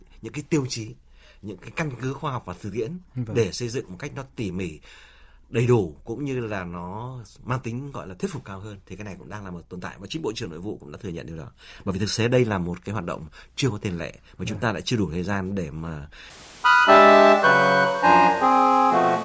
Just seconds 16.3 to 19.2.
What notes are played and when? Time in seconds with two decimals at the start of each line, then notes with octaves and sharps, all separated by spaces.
16.65 B5 D#6 F6 F#6
16.88 G#3 D4 G4 E5 A5 E6
17.43 C#3 F#3 B4 C#6 F#6 G6
18.03 F#2 F3 D4 C5 G#5 A#5
18.41 C4 G#4
18.91 B2 F3 A3 F#4